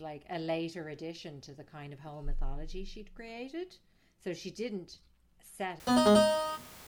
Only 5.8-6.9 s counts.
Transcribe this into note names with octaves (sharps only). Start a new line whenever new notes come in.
B3
D#4
G#3
D#4